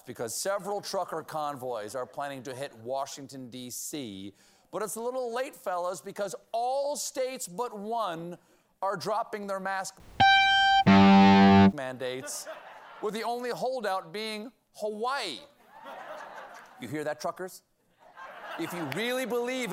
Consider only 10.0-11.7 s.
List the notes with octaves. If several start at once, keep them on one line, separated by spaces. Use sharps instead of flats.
G5
G2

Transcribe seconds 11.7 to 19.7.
mandates, with the only holdout being Hawaii. You hear that, truckers? If you really believe